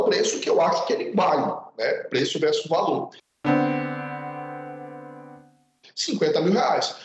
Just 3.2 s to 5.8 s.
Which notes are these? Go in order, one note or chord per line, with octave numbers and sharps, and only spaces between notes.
D3 B3 C4